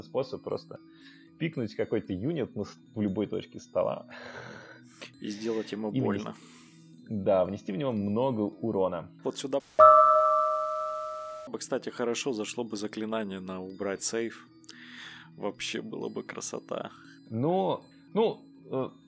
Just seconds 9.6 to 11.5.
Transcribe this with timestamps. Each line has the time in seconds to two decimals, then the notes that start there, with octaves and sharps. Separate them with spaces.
9.79 D#5 D6 E6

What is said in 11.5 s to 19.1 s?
бы, кстати, хорошо зашло бы заклинание на убрать сейф. Вообще было бы красота. Ну, ну, э,